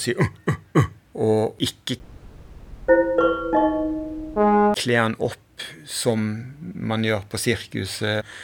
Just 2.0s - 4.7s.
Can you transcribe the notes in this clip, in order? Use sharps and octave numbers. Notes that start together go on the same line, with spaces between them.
E4 C5
B4 C#6
D#4 D#5 C#6
G#3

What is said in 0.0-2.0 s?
si uh, uh, uh, og ikke